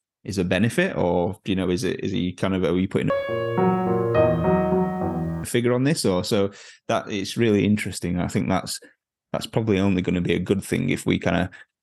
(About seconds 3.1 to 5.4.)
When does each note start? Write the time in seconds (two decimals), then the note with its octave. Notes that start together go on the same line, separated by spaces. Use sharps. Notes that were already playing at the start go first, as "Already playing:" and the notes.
Already playing: C#5
3.28 A#2
3.57 F#3
3.86 A#2
4.15 E2 D#5
4.44 F#3
4.72 F#3
5.01 E2